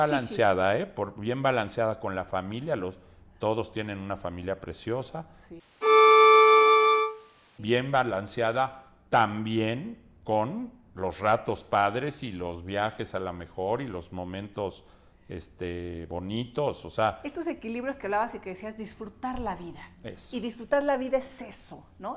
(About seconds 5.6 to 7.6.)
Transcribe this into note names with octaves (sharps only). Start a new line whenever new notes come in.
A4 D6